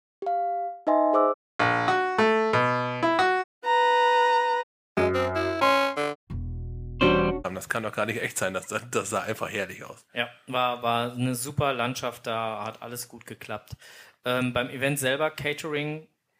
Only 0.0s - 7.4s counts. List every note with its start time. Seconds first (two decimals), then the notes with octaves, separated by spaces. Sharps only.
0.22 G4 F5
0.87 D#4 B4 D#5 E5 G#5 C6
1.13 G#4 C5 D6 E6
1.59 A#1
1.88 F#4
2.18 A3
2.53 B2
3.03 E4
3.19 F#4
3.65 B4 A#5
4.97 F#2 G#3
5.14 C4
5.35 E4
5.61 C#4 C6
5.97 D3
6.30 E1 B2
7.01 E2 G3 C#4 D4 F#4 C5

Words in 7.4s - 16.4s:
haben. Das kann doch gar nicht echt sein. Das, das, das sah einfach herrlich aus. ja war, war eine super Landschaft da, hat alles gut geklappt. Ähm, beim Event selber, Catering,